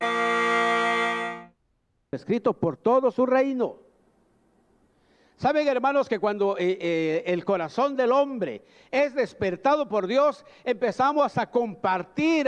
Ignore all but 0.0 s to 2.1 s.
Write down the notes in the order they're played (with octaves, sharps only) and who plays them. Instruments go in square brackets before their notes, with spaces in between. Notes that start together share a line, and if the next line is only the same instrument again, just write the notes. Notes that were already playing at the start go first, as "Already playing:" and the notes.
[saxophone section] F3 A#3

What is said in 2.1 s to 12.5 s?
escrito por todo su reino. Saben hermanos que cuando eh, eh, el corazón del hombre es despertado por Dios, empezamos a compartir,